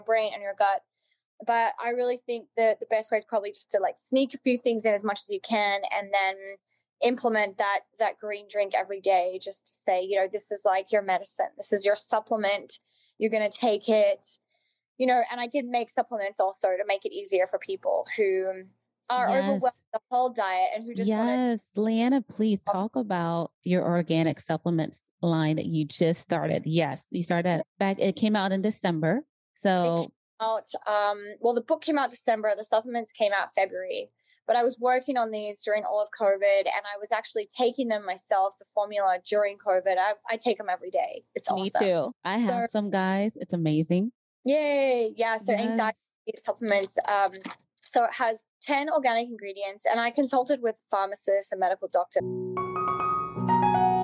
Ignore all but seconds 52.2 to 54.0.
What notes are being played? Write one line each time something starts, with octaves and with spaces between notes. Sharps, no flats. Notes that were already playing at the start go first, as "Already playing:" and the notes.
Already playing: B2 F#3
C#6
D#6
C#6
D#6
B2 F#3
A#5
G#5
F#5